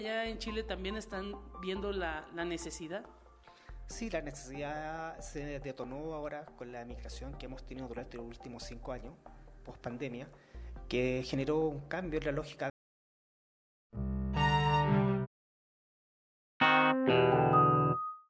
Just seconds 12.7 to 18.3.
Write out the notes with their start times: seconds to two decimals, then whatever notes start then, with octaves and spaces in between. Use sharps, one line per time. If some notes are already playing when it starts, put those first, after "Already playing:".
13.93 C2
14.36 D3 A#5
14.87 C3 G3
16.61 D#3 C4 F#4
17.08 E2 B2 G4
17.32 D3 G5
17.53 D#6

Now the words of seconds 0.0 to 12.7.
allá en Chile también están viendo la, la necesidad. Sí, la necesidad se detonó ahora con la migración que hemos tenido durante los últimos cinco años, post pandemia, que generó un cambio en la lógica